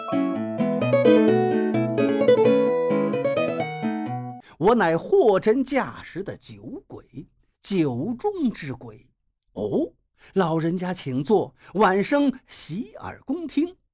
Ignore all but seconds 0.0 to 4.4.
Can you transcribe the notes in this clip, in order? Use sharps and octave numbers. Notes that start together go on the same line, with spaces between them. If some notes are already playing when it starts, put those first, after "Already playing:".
Already playing: E5
F#3 C#4 E4
A2
E3 G#3 B3
B2 D#5
C#5
A3 D#4 B4
A4
B2 F#4
A3 D#4
B2 E4
A3 C#4 E4 G#4
G#4
D#2 C#5
B4
A4
D#3 A3 C#4 B4
E2
D#3 G#3 C#4 E4
C#3 B4
C#5
E3 B3 D#5
E5
D#3 F#5
A3 D#4
B2